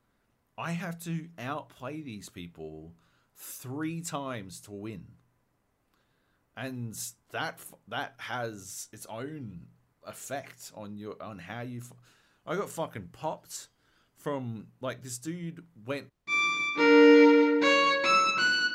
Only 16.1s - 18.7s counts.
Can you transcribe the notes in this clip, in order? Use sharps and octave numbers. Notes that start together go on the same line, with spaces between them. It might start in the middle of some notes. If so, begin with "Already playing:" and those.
D6
D4 A#4
C#5
E6
F#6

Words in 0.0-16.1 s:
I have to outplay these people three times to win. And that that has its own effect on your on how you. I got fucking popped from like this dude went.